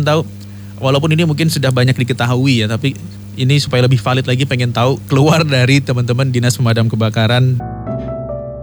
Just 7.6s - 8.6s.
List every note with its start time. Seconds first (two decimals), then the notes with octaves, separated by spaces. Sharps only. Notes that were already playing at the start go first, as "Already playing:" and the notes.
Already playing: B1 A2 E3 F#5
7.87 C2 B2 A3 E5
8.08 E5
8.29 D5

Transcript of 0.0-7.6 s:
tahu walaupun ini mungkin sudah banyak diketahui ya, tapi ini supaya lebih valid lagi pengen tahu keluar dari teman-teman Dinas Pemadam Kebakaran